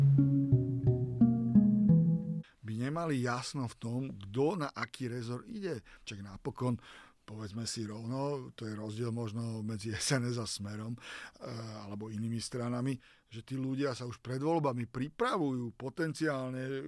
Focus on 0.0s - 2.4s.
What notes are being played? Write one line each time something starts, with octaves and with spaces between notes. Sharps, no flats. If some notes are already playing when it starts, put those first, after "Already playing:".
Already playing: C#3
C#4
B2
B2
A#3
G#3
E3